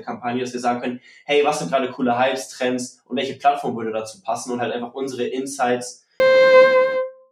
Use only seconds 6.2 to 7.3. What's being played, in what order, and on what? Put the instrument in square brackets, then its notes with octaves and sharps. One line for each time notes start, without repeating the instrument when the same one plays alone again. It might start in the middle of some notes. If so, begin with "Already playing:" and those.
Already playing: [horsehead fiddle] C5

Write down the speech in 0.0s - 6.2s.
Kampagne, dass wir sagen können, hey, was sind gerade coole Hypes, Trends und welche Plattform würde dazu passen und halt einfach unsere Insights